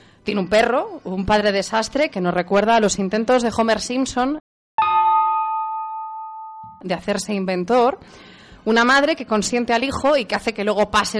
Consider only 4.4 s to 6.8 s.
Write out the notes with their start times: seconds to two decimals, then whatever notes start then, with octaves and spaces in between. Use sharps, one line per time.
4.78 A5 D#6